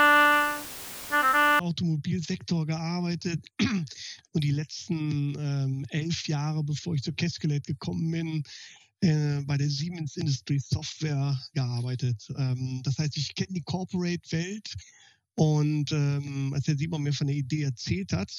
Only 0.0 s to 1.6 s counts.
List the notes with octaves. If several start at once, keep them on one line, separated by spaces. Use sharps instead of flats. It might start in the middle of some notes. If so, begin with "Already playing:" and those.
Already playing: D4
D4
C4
D4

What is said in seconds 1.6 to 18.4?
Automobilsektor gearbeitet und die letzten ähm, elf Jahre, bevor ich zur Casculate gekommen bin, äh, bei der Siemens Industry Software gearbeitet. Ähm, das heißt, ich kenne die Corporate-Welt und ähm, als der Simon mir von der Idee erzählt hat,